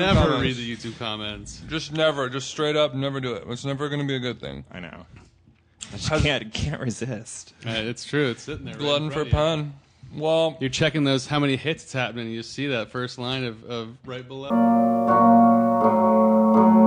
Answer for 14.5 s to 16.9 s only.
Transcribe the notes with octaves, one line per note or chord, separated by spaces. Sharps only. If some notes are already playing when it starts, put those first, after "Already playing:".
Already playing: A#2 F#3 D5
A#2 F#3 F#4
A2 F#3
A2 F#3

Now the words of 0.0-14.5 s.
Never comments. read the YouTube comments. Just never. Just straight up, never do it. It's never going to be a good thing. I know. I just can't can't resist. Uh, it's true. It's sitting there. right in Glutton for front of you. pun. Well, You're checking those how many hits it's happening. You see that first line of, of right below.